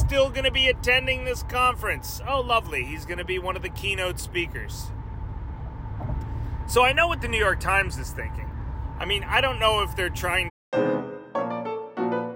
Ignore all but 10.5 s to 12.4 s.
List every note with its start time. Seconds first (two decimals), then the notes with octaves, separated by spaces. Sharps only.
10.73 E2 C3 D#3 G#3 B3 C5
11.35 A#2 F3 A#3 C#5
11.50 D5
11.65 A4
11.97 A#2 F3 A#3 F#4
12.12 B4